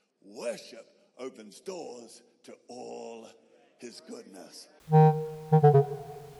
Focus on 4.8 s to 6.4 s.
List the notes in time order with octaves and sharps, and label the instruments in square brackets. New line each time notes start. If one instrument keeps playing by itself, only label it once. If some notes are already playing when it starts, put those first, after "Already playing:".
[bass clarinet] D#3
D#3
D3
C#3